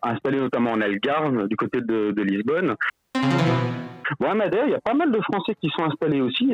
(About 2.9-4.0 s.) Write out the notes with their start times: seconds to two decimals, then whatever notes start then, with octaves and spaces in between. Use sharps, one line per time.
3.15 C4
3.23 C#3
3.31 F3
3.39 E3
3.46 B2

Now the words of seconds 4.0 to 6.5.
Bon, à Madère, il y a pas mal de Français qui sont installés aussi.